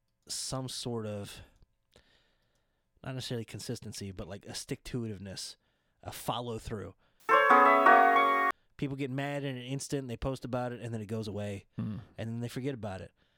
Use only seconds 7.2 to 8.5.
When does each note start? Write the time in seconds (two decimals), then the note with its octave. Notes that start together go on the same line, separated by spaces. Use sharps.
7.29 A4 C5 C#5
7.50 B3 C#4 G#4
7.65 E5
7.86 A#3 F#4 C#5 D#6
8.16 C#6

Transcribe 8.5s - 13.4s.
People get mad in an instant, they post about it, and then it goes away, Mm. and then they forget about it.